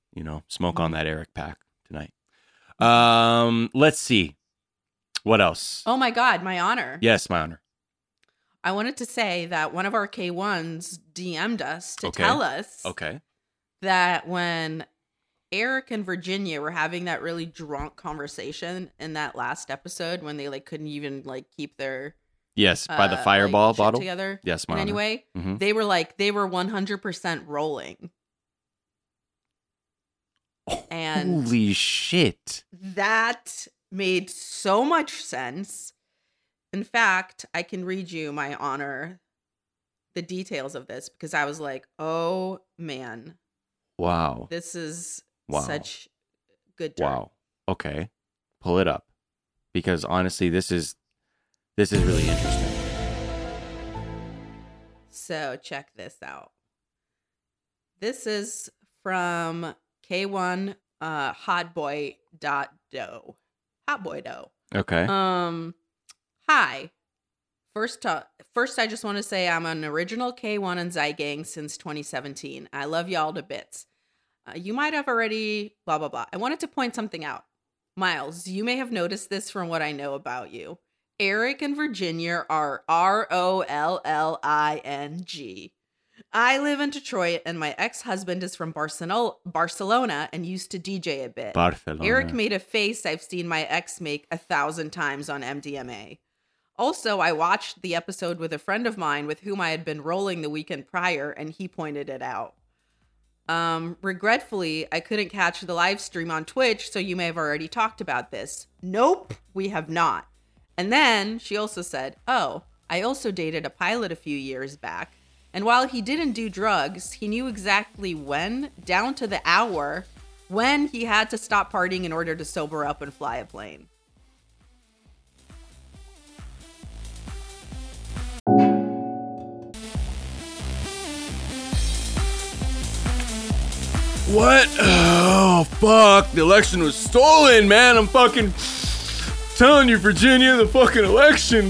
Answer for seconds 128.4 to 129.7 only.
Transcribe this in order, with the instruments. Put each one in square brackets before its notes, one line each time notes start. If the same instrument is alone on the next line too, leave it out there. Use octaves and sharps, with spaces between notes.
[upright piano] A#2 G#3 C#4 F#5